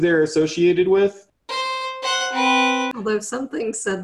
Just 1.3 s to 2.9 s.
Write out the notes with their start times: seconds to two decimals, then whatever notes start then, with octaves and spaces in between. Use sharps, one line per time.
1.48 C5
2.02 C5 F#5
2.33 C4 B4